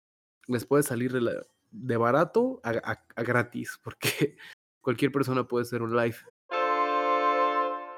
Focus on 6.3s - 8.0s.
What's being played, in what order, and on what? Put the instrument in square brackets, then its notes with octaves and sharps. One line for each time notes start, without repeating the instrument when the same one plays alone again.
[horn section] D4 F4 A4 C5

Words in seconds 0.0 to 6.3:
les puede salir de, barato a, a- a gratis, porque cualquier persona puede hacer un live.